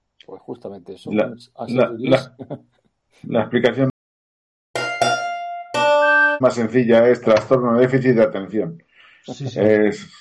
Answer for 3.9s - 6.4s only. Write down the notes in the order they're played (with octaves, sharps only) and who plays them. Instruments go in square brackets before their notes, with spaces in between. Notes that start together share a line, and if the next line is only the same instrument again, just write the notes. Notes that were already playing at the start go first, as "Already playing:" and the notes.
[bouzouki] F5
F5
D4
[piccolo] G6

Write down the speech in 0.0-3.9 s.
Pues justamente eso. La, la explicación